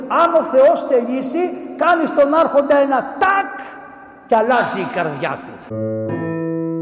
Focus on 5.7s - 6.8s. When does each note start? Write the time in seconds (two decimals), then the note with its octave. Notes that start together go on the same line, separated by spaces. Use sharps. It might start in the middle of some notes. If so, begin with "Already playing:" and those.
Already playing: A2
6.09 E3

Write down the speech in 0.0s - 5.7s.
Αν ο Θεός θελήσει, κάνει στον άρχοντα ένα τάκ και αλλάζει η καρδιά του.